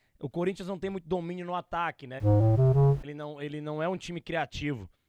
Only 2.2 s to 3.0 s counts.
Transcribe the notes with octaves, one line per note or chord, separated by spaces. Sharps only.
G#2
A2
C3
C#3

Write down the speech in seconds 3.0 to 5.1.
Ele não, ele não é um time criativo.